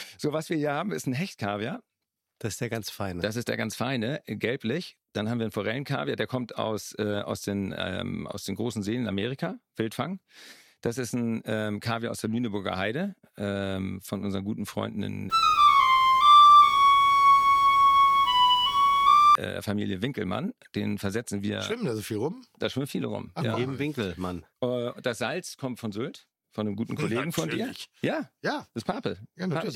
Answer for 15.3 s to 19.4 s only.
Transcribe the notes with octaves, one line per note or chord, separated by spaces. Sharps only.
E6
D#6
D6
C#6
C6
D6
C#6
B5
C#6
D6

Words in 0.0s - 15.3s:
So, was wir hier haben, ist ein Hechtkaviar. Das ist der ganz feine. Das ist der ganz feine, gelblich. Dann haben wir einen Forellenkaviar, der kommt aus, äh, aus, den, ähm, aus den großen Seen in Amerika, Wildfang. Das ist ein ähm, Kaviar aus der Lüneburger Heide ähm, von unseren guten Freunden in